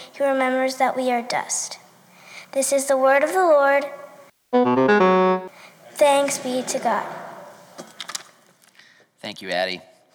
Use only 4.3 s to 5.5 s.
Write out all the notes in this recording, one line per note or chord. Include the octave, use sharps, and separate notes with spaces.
B3
B2
C3
G#3
F#3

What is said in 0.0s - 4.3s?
he remembers that we are dust. This is the word of the Lord.